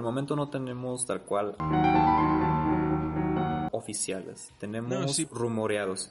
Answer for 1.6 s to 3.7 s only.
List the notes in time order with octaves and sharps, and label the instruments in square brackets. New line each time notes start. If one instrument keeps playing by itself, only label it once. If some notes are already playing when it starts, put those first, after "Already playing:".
Already playing: [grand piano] D#2 C6
D#3 F#3 F#5
G5
D#2 A5
B5
D#3 F#3 C6
D#2 A5
D#3 F#3
D#2
D#3 F#3
D#2 F#5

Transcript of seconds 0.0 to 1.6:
momento no tenemos tal cual